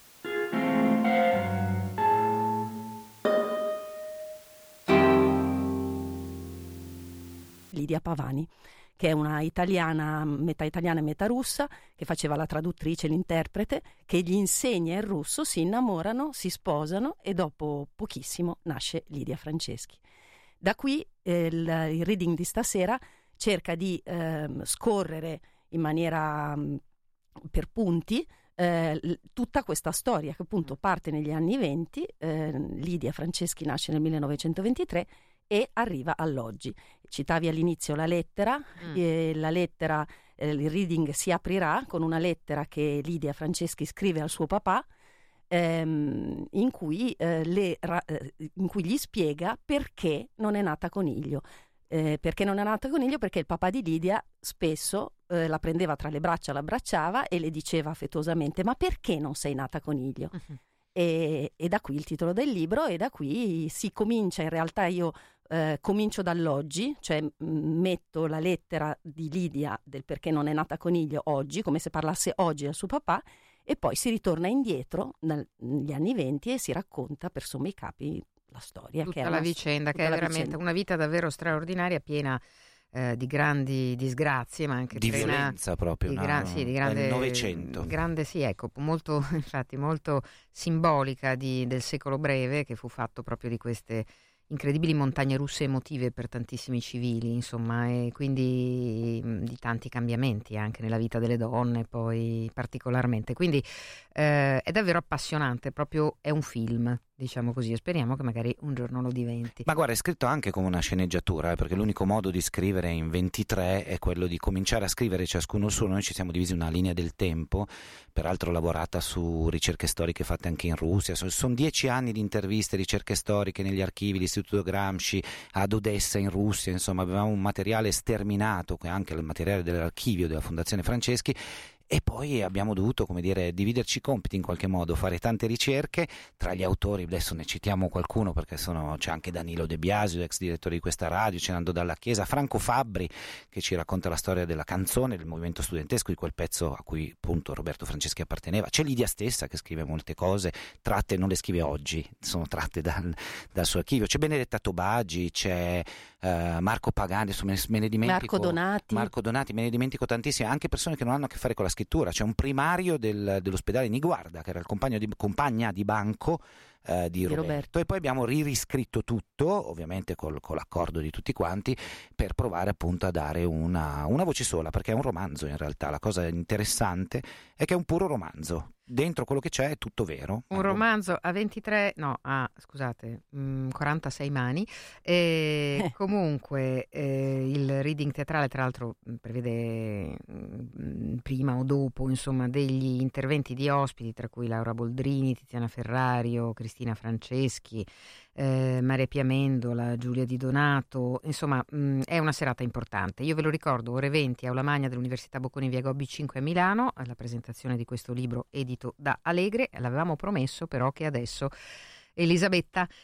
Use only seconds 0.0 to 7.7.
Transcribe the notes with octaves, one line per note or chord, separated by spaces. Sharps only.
F4 G#4
E3 G#3 A3 C4 F4
C5 F5 F#5
G2 F#3
A2 G#4 A5
D#5
F2 D#3 G3 E4 G4 C6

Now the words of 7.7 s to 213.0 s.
Lidia Pavani, che è una italiana, metà italiana e metà russa, che faceva la traduttrice, l'interprete, che gli insegna il russo, si innamorano, si sposano e dopo pochissimo nasce Lidia Franceschi. Da qui eh, il, il, reading di stasera cerca di eh, scorrere in maniera mh, per punti eh, tutta questa storia che appunto parte negli anni 20, eh, Lidia Franceschi nasce nel 1923 e arriva all'oggi. Citavi all'inizio la lettera, mm. eh, la lettera, eh, il reading si aprirà con una lettera che Lidia Franceschi scrive al suo papà ehm, in, cui, eh, le, eh, in, cui, gli spiega perché non è nata coniglio. Eh, perché non è nata coniglio? Perché il papà di Lidia spesso eh, la prendeva tra le braccia, l'abbracciava e le diceva affettuosamente: Ma perché non sei nata coniglio? Uh-huh. E, e, da qui il titolo del libro e da qui si comincia, in realtà io eh, comincio dall'oggi, cioè metto la lettera di Lidia del perché non è nata coniglio oggi, come se parlasse oggi al suo papà e poi si ritorna indietro nel, negli anni venti e si racconta per sommi capi la storia. Tutta che è la una, vicenda, che è veramente vicenda. una vita davvero straordinaria, piena eh, di grandi disgrazie, ma anche di violenza proprio, di, gra- no? sì, di grande Novecento. Grande, sì, ecco, molto, infatti, molto simbolica di, del secolo breve che fu fatto proprio di queste incredibili montagne russe emotive per tantissimi civili, insomma, e quindi di tanti cambiamenti anche nella vita delle donne, poi particolarmente. Quindi eh, è davvero appassionante, proprio è un film diciamo così, e speriamo che magari un giorno lo diventi. Ma guarda, è scritto anche come una sceneggiatura, eh, perché l'unico modo di scrivere in 23 è quello di cominciare a scrivere ciascuno su noi ci siamo divisi una linea del tempo, peraltro lavorata su ricerche storiche fatte anche in Russia, sono dieci anni di interviste, ricerche storiche negli archivi, l'Istituto Gramsci, ad Odessa in Russia, insomma avevamo un materiale sterminato, anche il materiale dell'archivio della Fondazione Franceschi, e poi abbiamo dovuto, come dire, dividerci i compiti in qualche modo, fare tante ricerche. Tra gli autori, adesso ne citiamo qualcuno perché sono, c'è anche Danilo De Biasio, ex direttore di questa radio, c'è Nando Dalla Chiesa, Franco Fabbri che ci racconta la storia della canzone, del movimento studentesco, di quel pezzo a cui appunto Roberto Franceschi apparteneva, c'è Lidia stessa che scrive molte cose, tratte non le scrive oggi, sono tratte dal, dal suo archivio, c'è Benedetta Tobagi, c'è uh, Marco Pagani, me, me ne dimentico, Marco Donati. Marco Donati, me ne dimentico tantissime, anche persone che non hanno a che fare con la scrittura. C'è un primario del, dell'ospedale Niguarda, che era il di, compagna di banco eh, di, Roberto. Roberto. E poi abbiamo ririscritto tutto, ovviamente col, con l'accordo di tutti quanti, per provare appunto a dare una, una voce sola, perché è un romanzo in realtà. La cosa interessante è che è un puro romanzo dentro quello che c'è è tutto vero. Un romanzo a 23, no, a scusate, mh, mm, 46 mani. E eh. comunque eh, il reading teatrale, tra l'altro, mm, prevede mh, mm, prima o dopo insomma, degli interventi di ospiti, tra cui Laura Boldrini, Tiziana Ferrario, Cristina Franceschi, eh, Maria Piamendola, Giulia Di Donato. Insomma, mh, è una serata importante. Io ve lo ricordo, ore 20, Aula Magna dell'Università Bocconi Via Gobbi 5 a Milano, alla presentazione di questo libro edito edito da Allegre, l'avevamo promesso però che adesso Elisabetta